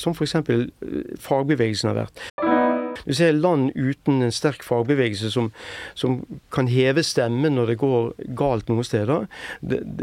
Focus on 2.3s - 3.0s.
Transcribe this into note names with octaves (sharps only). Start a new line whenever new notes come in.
B3 D#4 E4 D5